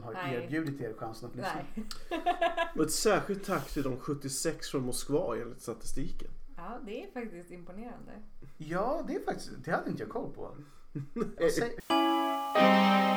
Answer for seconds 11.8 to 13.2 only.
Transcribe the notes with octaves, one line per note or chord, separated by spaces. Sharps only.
C#4 E4 G#5 D6 F#7
G3 C4 D#4 G#4 D#5 G5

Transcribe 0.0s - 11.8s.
har nej. erbjudit er chansen att lyssna. Och ett särskilt tack till de 76 från Moskva enligt statistiken. Ja, det är faktiskt imponerande. Ja, det är faktiskt, det hade inte jag koll på. Säger-